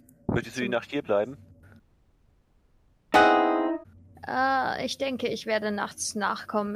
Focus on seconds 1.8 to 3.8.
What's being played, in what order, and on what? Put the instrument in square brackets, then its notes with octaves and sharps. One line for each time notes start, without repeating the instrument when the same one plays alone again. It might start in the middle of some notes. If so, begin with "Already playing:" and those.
[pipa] B3 C4 F#5 [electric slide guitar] D#4 E4 [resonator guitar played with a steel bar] G#4 D#5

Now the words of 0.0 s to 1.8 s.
Möchtest du die Nacht hier bleiben?